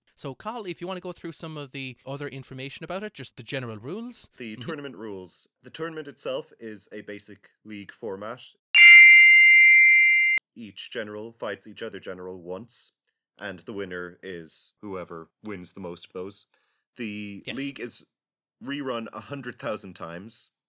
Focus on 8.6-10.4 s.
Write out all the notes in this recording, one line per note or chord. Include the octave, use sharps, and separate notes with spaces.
C7 D7 F7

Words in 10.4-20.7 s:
Each general fights each other general once, and the winner is whoever wins the most of those. The Yes. league is rerun a hundred thousand times,